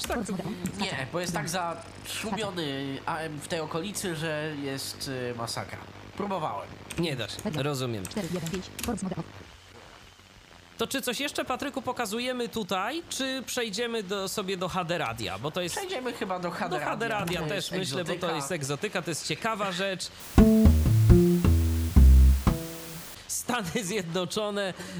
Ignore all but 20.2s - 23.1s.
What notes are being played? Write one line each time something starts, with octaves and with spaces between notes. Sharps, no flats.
A3
D#2
A2
F3
E2
C2
E3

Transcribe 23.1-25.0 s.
Stany Zjednoczone,